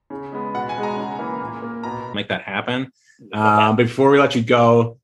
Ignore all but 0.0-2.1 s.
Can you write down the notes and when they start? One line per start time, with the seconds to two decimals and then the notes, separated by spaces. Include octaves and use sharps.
0.10 C#3
0.32 G#3 B3
0.54 B2 F#5
0.69 G#5
0.76 G#3 B3
0.83 A#5
0.97 C#3
1.19 E3 A#3
1.40 A#2
1.62 A#3
1.83 B2 A#5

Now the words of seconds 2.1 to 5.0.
make that happen. Um, before we let you go